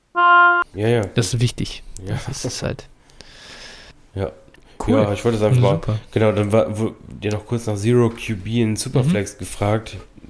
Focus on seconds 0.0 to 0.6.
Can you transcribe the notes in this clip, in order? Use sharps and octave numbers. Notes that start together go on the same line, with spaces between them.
F4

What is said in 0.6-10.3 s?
Ja, ja. Das ist wichtig. Ja. Das ist halt. Ja. Cool. Ja, ich wollte es einfach mal. Genau, dann war wo, dir noch kurz nach Zero QB in Superflex mhm. gefragt.